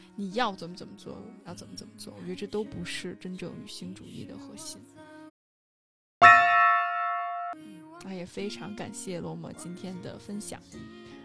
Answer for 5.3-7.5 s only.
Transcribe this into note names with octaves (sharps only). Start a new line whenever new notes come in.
F5 C#6 E6 A6 A#6 D#7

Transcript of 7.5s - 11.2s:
那也非常感谢罗摩今天的分享。